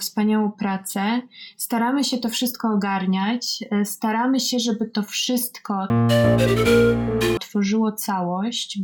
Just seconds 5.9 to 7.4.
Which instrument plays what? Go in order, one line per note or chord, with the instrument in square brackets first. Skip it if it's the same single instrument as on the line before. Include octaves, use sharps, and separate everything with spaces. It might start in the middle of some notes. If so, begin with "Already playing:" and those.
Already playing: [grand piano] A#2
[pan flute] D5
[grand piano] A#1
[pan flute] C5
G4
A4
[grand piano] A#1 [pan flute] A#4
[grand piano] A3
[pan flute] F4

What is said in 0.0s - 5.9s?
wspaniałą pracę. Staramy się to wszystko ogarniać, e, staramy się, żeby to wszystko